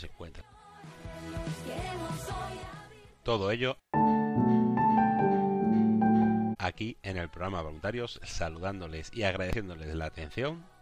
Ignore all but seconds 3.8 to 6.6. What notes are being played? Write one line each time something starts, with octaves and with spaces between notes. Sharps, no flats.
D3 A3 A5
B2 F#3 A3
D3 A3 A5
G5
D3 G3 G5
A2 F#3 A3
A2 F#3 A3 G5
G5